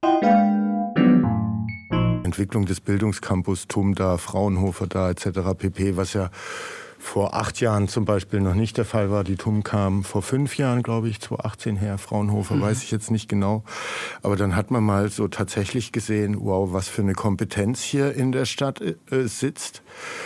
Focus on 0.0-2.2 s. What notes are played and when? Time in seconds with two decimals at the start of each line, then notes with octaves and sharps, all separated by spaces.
0.03 E4 F4 D#5 F#5 G5 C6
0.22 G#3 A#3 D4 B4 F5 G5
0.96 D#3 F3 F#3 G#3 B3 D4
1.23 F#2 A2
1.69 C#7
1.90 A1 A#2 F3 D#4 C6